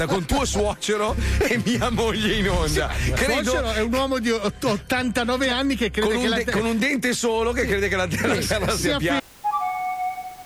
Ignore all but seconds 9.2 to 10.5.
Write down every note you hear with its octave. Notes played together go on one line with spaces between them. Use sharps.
G#5
D6
F#5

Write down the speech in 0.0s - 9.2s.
con tuo suocero e mia moglie in onda. Credo Suocero è un uomo di ott- 89 anni che crede con che un, la con un dente solo che crede che la terra, la terra sia sia piatta.